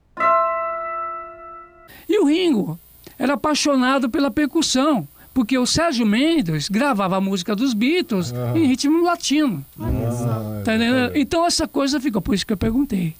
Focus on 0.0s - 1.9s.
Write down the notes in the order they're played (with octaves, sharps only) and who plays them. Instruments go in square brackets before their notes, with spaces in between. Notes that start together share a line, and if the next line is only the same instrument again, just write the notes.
[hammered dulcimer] F4 E5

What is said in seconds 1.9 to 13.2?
E o Ringo era apaixonado pela percussão. Porque o Sérgio Mendes gravava a música dos Beatles em ritmo latino. Ah, Tá entendendo? Então essa coisa ficou, por isso que eu perguntei.